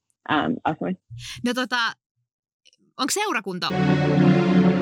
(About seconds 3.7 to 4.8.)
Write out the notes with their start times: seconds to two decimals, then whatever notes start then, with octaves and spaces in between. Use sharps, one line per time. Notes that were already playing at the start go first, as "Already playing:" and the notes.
Already playing: F2 D3 F#3 F#4
4.13 F4